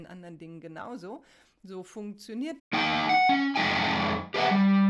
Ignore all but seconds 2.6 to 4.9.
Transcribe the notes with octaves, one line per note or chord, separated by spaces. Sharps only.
A#3 D#4 G5
F#5
C#4
F2 G#2 G#3 D#4 G5 G#5
G4 B4 E5 F#5
G3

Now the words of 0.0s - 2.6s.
anderen Dingen genauso. So funktioniert